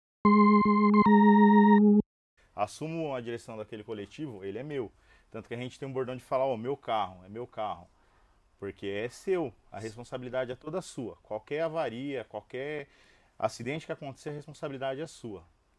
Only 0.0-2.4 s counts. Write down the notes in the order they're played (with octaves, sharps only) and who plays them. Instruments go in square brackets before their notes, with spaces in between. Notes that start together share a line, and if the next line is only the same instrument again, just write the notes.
[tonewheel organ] G#3 C6
G#3
C6
G#3 A#5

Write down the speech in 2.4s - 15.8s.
assumo a direção daquele coletivo, ele é meu. Tanto que a gente tem um bordão de falar, ó, meu carro, é meu carro. Porque é seu, a responsabilidade é toda sua. Qualquer avaria, qualquer acidente que acontecer, a responsabilidade é sua.